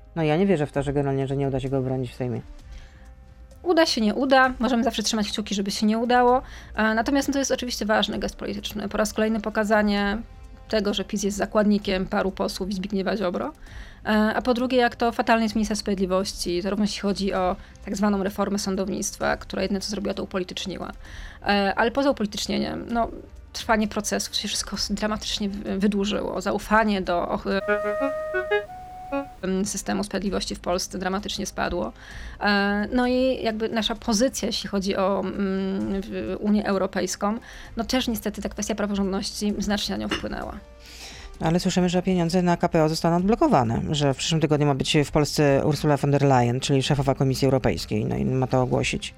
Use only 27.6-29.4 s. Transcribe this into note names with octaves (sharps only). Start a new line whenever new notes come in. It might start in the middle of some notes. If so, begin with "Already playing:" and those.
Already playing: D#5
G#3
G#3
C#4
F#4
G#4
F#5
C#4